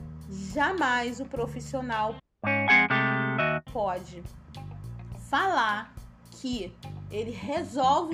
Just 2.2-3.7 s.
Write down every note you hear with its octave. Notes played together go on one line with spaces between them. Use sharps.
G#2 C#4
F2 G#3 C4 G#4 F#5 G#5
C3 G#3 A3 G4
D#2 F#4 D#5 E5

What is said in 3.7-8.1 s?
pode falar que ele resolve